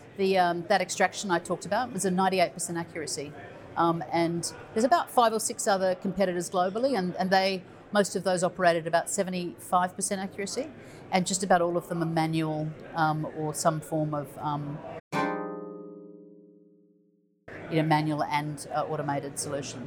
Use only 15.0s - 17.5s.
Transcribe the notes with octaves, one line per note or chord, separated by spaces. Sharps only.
F3 G3 G#3 D4 D#4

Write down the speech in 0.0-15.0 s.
the um, that extraction I talked about was a 98% accuracy, um, and there's about five or six other competitors globally, and, and they most of those operate at about 75% accuracy, and just about all of them are manual um, or some form of um,